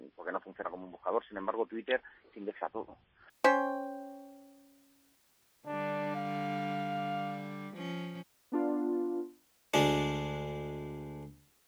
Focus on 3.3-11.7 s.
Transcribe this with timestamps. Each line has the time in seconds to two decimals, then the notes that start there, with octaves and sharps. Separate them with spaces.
3.44 C#4 C5 G5
5.67 D3 G3 D4
6.15 F5
7.74 F3 C#4
8.52 B3 D4 F4
9.74 D2 G#3 D4